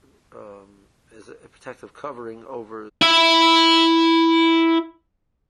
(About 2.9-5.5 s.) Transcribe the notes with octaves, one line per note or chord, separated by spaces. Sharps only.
E4 E5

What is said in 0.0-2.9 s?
um, as a protective covering over